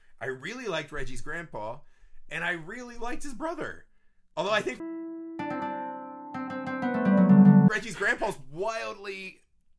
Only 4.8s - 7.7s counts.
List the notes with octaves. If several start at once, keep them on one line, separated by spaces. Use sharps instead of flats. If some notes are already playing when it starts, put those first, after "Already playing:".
Already playing: E4
D4
C4
D4
C4
C4
C4
B3
A3
G3
F#3
D3
D3